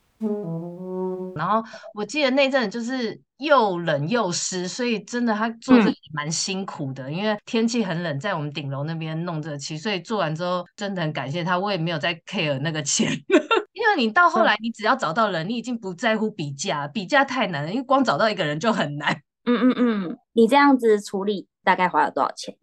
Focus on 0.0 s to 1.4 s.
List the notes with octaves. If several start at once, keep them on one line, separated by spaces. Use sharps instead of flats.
A3
G#3
E3
F3
F#3
F#3